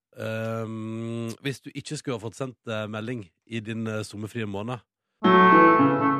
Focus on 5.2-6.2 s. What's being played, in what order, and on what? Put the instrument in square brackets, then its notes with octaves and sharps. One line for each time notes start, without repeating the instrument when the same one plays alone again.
[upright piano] F#3 [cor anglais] A3
[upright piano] E3
C#3
[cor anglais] A3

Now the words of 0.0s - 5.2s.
um, Hvis du ikke skulle ha fått sendt eh, melding i din uh, sommerfrie måned